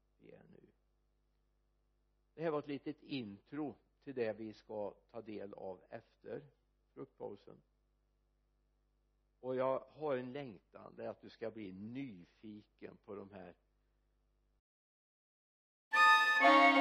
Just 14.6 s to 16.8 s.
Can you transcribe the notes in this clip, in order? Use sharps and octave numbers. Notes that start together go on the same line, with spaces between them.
A5 D#6 A6
C#4 D#4 C#5 F5 C#7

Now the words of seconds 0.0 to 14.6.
vi är nu. Det här var ett litet intro till det vi ska ta del av efter fruktpausen och jag har en längtan det är att du ska bli nyfiken på de här